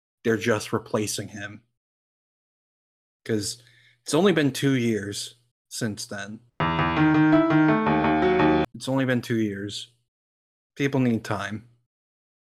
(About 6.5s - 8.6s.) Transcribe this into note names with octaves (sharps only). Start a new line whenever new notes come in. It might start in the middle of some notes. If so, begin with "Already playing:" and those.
E2
E2
D#3
D#3
E4
D#3
A3
D#2
D#2
F#3
D#2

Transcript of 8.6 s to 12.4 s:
It's only been two years. People need time.